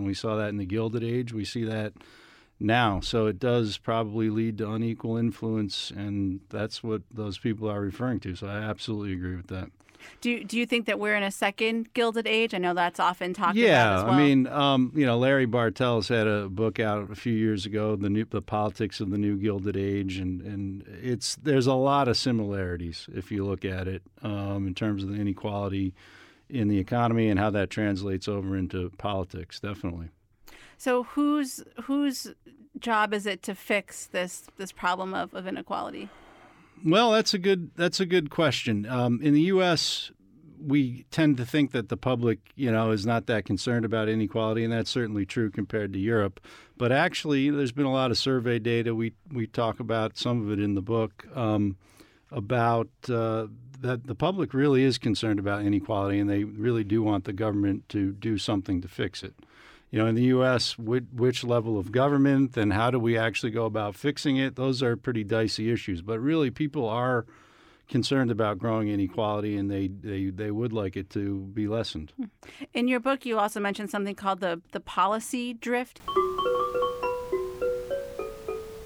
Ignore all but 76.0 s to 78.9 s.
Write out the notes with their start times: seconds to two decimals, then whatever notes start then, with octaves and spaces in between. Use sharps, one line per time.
76.08 C#6
76.16 F#4 D6
76.38 C#6
76.45 B4
76.55 C#6
76.59 D6
76.75 B4
76.82 C#6
77.03 B4 B5
77.32 F#4
77.62 B4
77.91 C#5
78.19 A4
78.48 A4